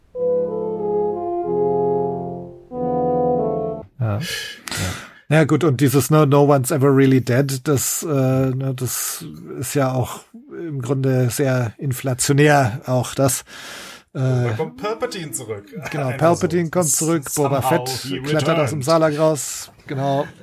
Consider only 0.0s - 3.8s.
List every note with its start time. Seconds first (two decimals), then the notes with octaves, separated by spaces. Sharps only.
0.14 G#2 F3 B4
0.46 A4
0.79 G#4
1.11 F4
1.43 F2 C3 F3 G#4
2.73 E2 D3 F3 B3
3.38 A3